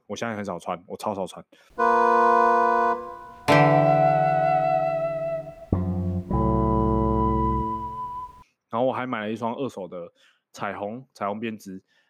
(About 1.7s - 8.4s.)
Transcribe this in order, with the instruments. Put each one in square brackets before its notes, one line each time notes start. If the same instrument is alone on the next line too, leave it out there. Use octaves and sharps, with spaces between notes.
[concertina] A#3 F4 B4
[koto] D3 E3 G4 [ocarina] E5 [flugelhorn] F#5
[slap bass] F#2 F3
[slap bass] C2 F#3 [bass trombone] A2 [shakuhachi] B5